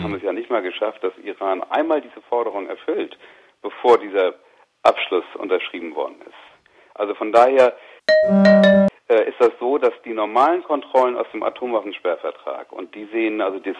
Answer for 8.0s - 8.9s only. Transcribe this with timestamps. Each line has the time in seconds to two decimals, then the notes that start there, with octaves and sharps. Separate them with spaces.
8.09 D#5
8.27 G3
8.45 D#5
8.64 D5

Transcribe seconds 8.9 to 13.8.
ist das so, dass die normalen Kontrollen aus dem Atomwaffensperrvertrag und die sehen, also das